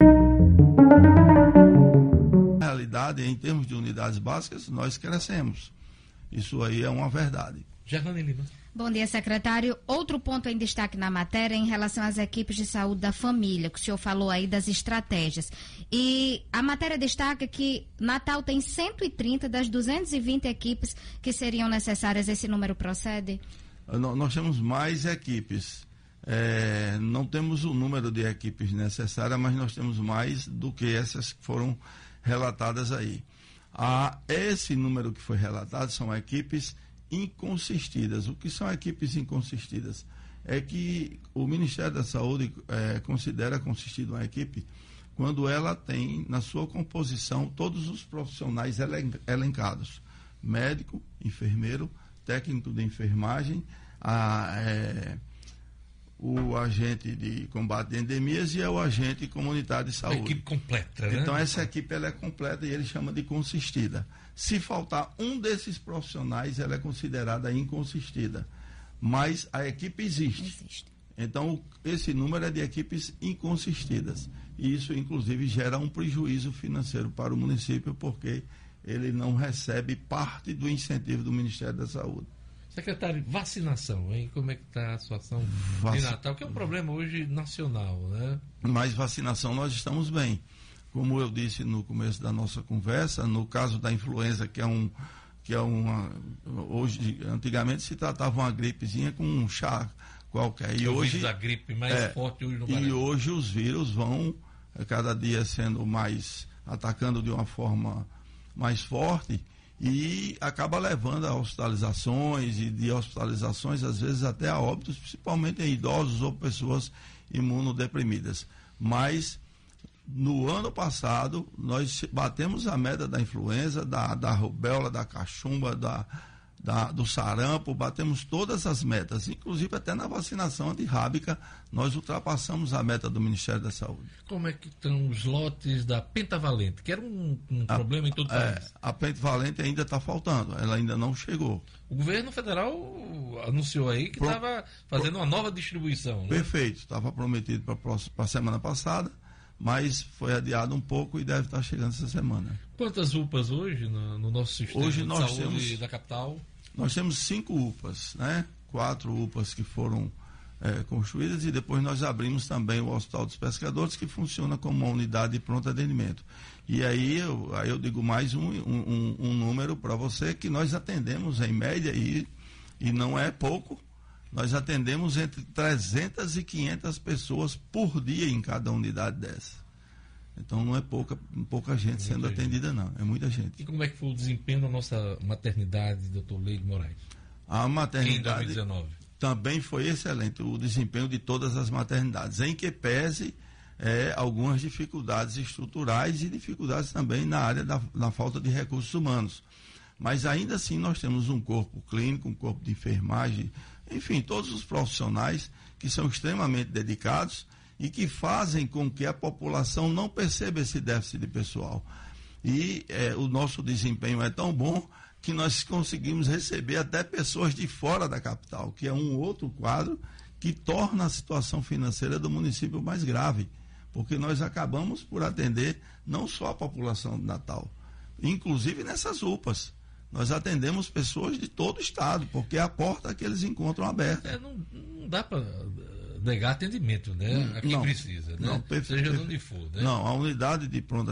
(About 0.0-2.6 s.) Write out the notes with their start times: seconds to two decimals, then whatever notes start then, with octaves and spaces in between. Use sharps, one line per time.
0.01 B1 D#4
0.20 B1
0.39 F2
0.59 D3
0.78 D3 C#4
0.91 D4
0.97 F#2
1.04 D#4
1.16 A1 E4
1.29 D#4
1.36 A1 D4
1.55 F#3 D4
1.75 C#3
1.94 C#3
2.13 D#2
2.33 F#3